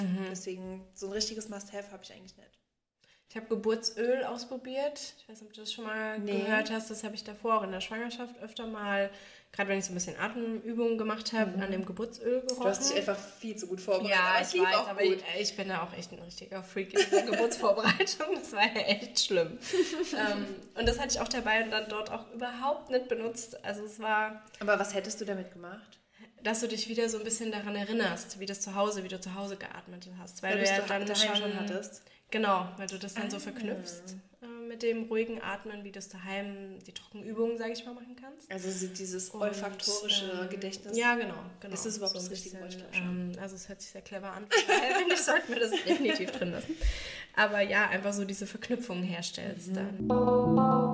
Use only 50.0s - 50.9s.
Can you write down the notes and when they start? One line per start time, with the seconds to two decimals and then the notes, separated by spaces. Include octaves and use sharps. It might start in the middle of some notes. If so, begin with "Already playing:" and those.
Already playing: C2 B2 A3 D#4 F#4
50.10 B3
50.27 B3
50.43 F#2 D#3 A3 E4
50.57 C4
50.71 B3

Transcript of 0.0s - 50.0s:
Mhm. Deswegen, so ein richtiges Must-Have habe ich eigentlich nicht. Ich habe Geburtsöl ausprobiert. Ich weiß nicht, ob du das schon mal Nee. gehört hast. Das habe ich davor auch in der Schwangerschaft öfter mal, gerade wenn ich so ein bisschen Atemübungen gemacht habe, an dem Geburtsöl gerochen. Mhm. Du hast dich einfach viel zu gut vorbereitet. ja, ich lief weiß, auch aber gut. ich, ich bin da auch echt ein richtiger Freak in dieser Geburtsvorbereitung. Das war ja echt schlimm. ähm, und das hatte ich auch dabei und dann dort auch überhaupt nicht benutzt. Also es war, Aber was hättest du damit gemacht? dass du dich wieder so ein bisschen daran erinnerst, wie das zu Hause, wie du zu Hause geatmet hast. Weil Weil du ja es dann schon hattest. Genau, weil du das dann Ah. so verknüpfst äh, mit dem ruhigen Atmen, wie du es daheim, die Trockenübungen, sage ich mal, machen kannst. Also so dieses Und, olfaktorische ähm, Gedächtnis. Ja, genau. genau. Ist das überhaupt ein das richtige Wort? Ähm, Also es hört sich sehr clever an. Ich, sollten wir das definitiv drin lassen. Aber ja, einfach so diese Verknüpfungen herstellst dann.